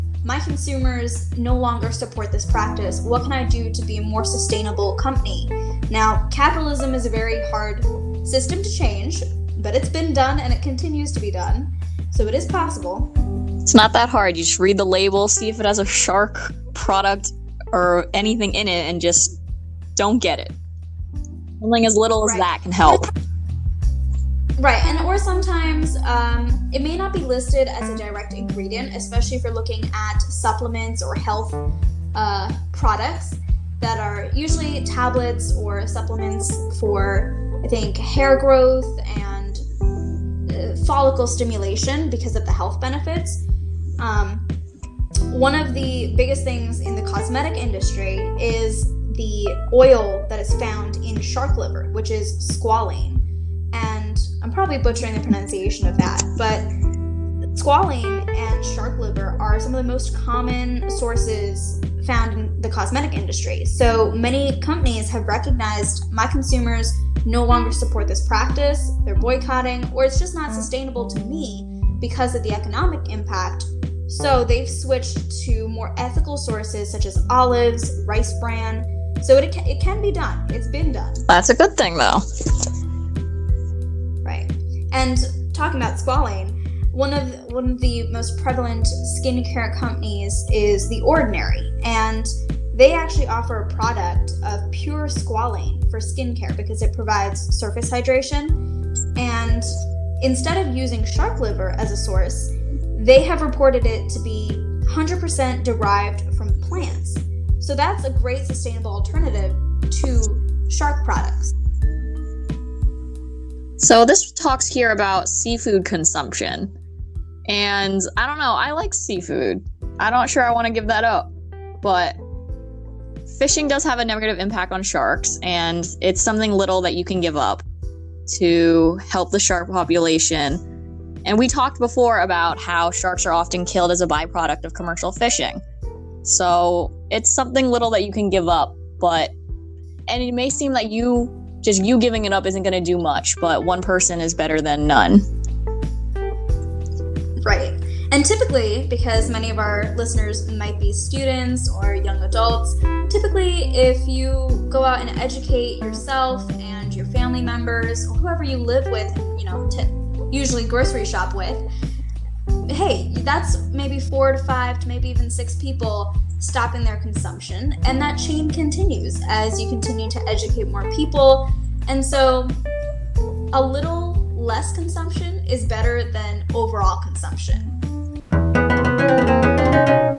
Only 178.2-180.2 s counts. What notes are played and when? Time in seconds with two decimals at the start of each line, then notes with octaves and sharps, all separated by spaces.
178.32 E2
178.55 E2 B3
178.70 B3
178.77 C3
178.85 B3
178.98 E3 C#4
179.08 C4
179.18 E2 B3
179.27 A#3 C4
179.42 E2 B3 C#4
179.58 C4 D4
179.65 C3
179.72 C#4 D#4
179.86 B2 C#4 D#4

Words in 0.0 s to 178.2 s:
my consumers no longer support this practice. What can I do to be a more sustainable company? Now, capitalism is a very hard system to change, but it's been done and it continues to be done. So it is possible. It's not that hard. You just read the label, see if it has a shark product or anything in it, and just don't get it. Something as little as that can help. Right, and or sometimes um, it may not be listed as a direct ingredient, especially if you're looking at supplements or health uh, products that are usually tablets or supplements for, I think, hair growth and uh, follicle stimulation because of the health benefits. Um, one of the biggest things in the cosmetic industry is the oil that is found in shark liver, which is squalane. I'm probably butchering the pronunciation of that, but squalane and shark liver are some of the most common sources found in the cosmetic industry. So many companies have recognized my consumers no longer support this practice, they're boycotting, or it's just not sustainable to me because of the economic impact. So they've switched to more ethical sources such as olives, rice bran. So it, it can be done. It's been done. That's a good thing, though. And talking about squalane, one of one of the most prevalent skincare companies is The Ordinary, and they actually offer a product of pure squalane for skincare because it provides surface hydration. And instead of using shark liver as a source, they have reported it to be 100% derived from plants. So that's a great sustainable alternative to shark products. So this talks here about seafood consumption. And I don't know, I like seafood. I'm not sure I want to give that up. But fishing does have a negative impact on sharks, and it's something little that you can give up to help the shark population. And we talked before about how sharks are often killed as a byproduct of commercial fishing. So it's something little that you can give up, but and it may seem like you just you giving it up isn't going to do much, but one person is better than none. Right. And typically, because many of our listeners might be students or young adults, typically, if you go out and educate yourself and your family members or whoever you live with, you know, usually grocery shop with, hey, that's maybe four to five to maybe even six people stopping their consumption. And that chain continues as you continue to educate more people. And so a little less consumption is better than overall consumption.